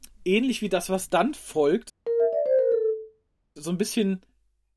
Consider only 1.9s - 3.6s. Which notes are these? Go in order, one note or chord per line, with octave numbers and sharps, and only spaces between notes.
A#4
E5
D5
C5
A#4
A4